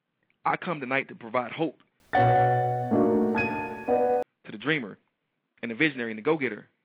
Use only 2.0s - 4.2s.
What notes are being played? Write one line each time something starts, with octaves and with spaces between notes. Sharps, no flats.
B2 C#5 F#5 A6
A3 A#3 D4 D#4 F#4
A5 G#6 D#7
B3 D5 D#5 F#5